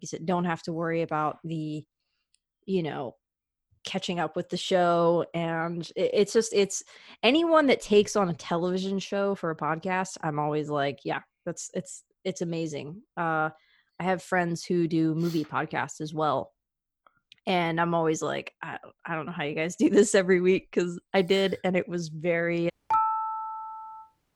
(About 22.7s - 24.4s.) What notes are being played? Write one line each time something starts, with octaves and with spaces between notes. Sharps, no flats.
A5 E6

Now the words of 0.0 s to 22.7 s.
you said, don't have to worry about the, you know, catching up with the show and it- it's just it's anyone that takes on a television show for a podcast i'm always like yeah that's it's it's amazing. Uh i have friends who do movie podcasts as well and i'm always like i, I don't know how you guys do this every week because i did and it was very